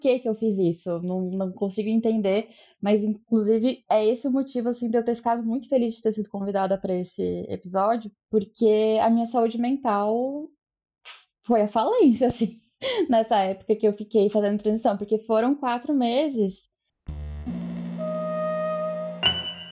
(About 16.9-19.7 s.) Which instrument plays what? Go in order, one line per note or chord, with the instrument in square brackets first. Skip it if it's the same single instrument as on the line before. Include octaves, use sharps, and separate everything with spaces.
[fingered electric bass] D2
F3 A#3 B3
[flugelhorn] D#5
[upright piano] F7 F#7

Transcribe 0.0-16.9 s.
que, que eu fiz isso, não, não consigo entender, mas inclusive é esse o motivo assim de eu ter ficado muito feliz de ter sido convidada para esse episódio, porque a minha saúde mental foi a falência, assim, nessa época que eu fiquei fazendo transição, porque foram quatro meses